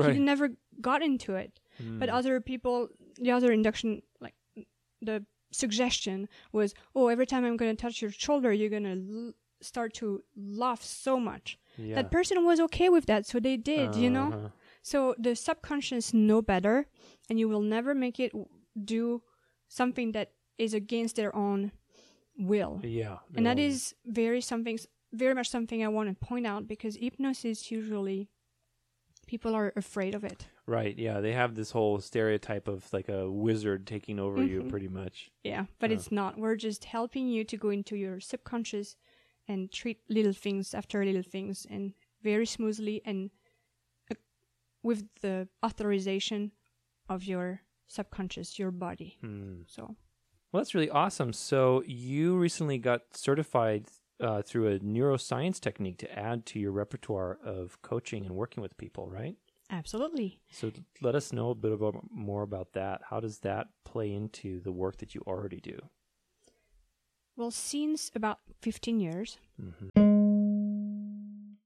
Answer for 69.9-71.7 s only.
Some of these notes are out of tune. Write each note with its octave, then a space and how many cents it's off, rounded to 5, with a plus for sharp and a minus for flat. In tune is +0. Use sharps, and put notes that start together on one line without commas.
G#3 -5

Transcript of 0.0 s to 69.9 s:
Right. he never got into it. But other people, the other induction, like the suggestion was, oh, every time I'm going to touch your shoulder, you're going to l- start to laugh so much. Yeah. That person was okay with that, so they did, you know? Uh-huh. So the subconscious know better, and you will never make it do something that is against their own will. Yeah. And that um, very something, very much something I want to point out because hypnosis usually people are afraid of it. Right, yeah. They have this whole stereotype of like a wizard taking over Mm-hmm. you pretty much. Yeah, but it's not. We're just helping you to go into your subconscious and treat little things after little things and very smoothly and uh, with the authorization of your subconscious, your body. So, Well, that's really awesome. So you recently got certified uh, through a neuroscience technique to add to your repertoire of coaching and working with people, right? absolutely. So let us know a bit about, more about that. How does that play into the work that you already do? Well, since about 15 years,